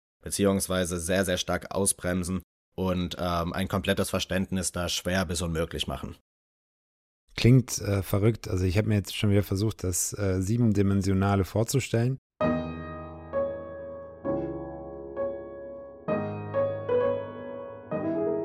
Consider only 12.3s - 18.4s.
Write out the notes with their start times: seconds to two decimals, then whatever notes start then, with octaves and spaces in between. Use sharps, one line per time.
12.40 E2 D#3 D#5
13.33 C#5
14.24 C#2 C#3 E3 C#5
15.17 C#5
16.08 G#2 D#3 D#5
16.54 C#5
16.89 B4
17.00 C#5
17.91 G2 D#3 D#5
18.03 E4
18.15 G#4
18.26 A#4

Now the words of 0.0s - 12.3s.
beziehungsweise sehr, sehr stark ausbremsen und ähm, ein komplettes Verständnis da schwer bis unmöglich machen. Klingt äh, verrückt. Also ich habe mir jetzt schon wieder versucht, das äh, siebendimensionale vorzustellen.